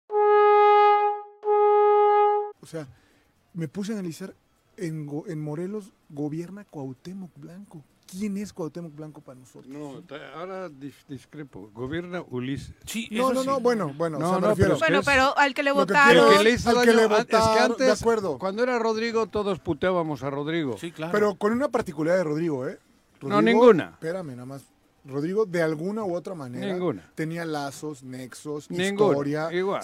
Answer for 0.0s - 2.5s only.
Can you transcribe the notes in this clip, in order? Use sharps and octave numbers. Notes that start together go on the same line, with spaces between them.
G#4
G#4